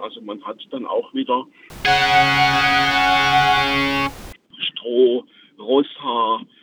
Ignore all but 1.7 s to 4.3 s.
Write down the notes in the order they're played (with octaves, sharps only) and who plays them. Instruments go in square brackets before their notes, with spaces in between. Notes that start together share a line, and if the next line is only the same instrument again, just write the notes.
[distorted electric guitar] C#4 G#4 [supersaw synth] F#5